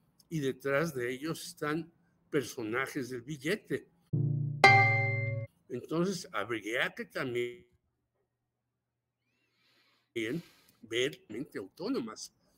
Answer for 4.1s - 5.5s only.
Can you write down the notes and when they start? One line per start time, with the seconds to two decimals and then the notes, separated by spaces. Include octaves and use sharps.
4.13 A#2 D3 E3
4.64 A2 C3 G4 C#5 C7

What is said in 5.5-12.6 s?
Entonces, habría que también ver mente autónomas